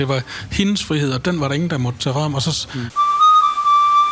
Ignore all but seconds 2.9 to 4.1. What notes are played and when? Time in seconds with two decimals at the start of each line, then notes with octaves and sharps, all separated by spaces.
2.97 D6
3.19 D#6
3.42 D6
3.64 D6